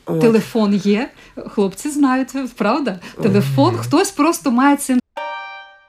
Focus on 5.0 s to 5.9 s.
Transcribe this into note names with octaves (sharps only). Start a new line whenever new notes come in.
D5 G5 A#5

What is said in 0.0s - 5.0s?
От. Телефон є, хлопці знають, правда? Телефон, хтось просто має цим